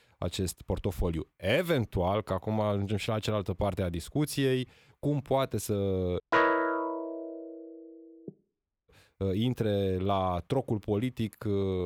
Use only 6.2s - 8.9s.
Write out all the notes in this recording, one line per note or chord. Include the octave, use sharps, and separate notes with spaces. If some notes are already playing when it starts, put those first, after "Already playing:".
E4 A#4 B4 C#5 D#5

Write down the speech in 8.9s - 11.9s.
intre la trocul politic